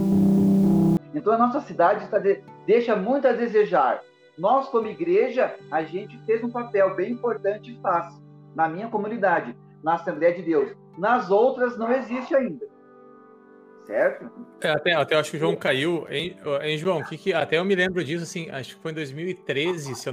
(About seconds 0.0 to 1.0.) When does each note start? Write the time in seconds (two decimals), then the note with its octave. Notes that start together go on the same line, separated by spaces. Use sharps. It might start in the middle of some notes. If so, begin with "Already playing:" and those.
Already playing: E3 G3
0.12 G2
0.37 G2
0.63 E3